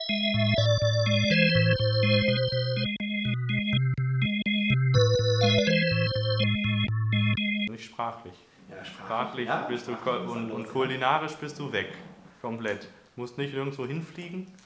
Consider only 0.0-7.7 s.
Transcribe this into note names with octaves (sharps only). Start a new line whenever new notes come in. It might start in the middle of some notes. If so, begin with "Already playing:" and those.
Already playing: E5
G#3
A2
A2 D5
A2
G#3
E3 C5
A2
A2
G#3
B2
B2
G#3
G#3
B2
G#3
C3
C3
G#3
G#3
C3
A2 B4
A2
G#3 F5
E5
D5
E3 C5
A2
A2
G#3
A2
A2
G#3
G#3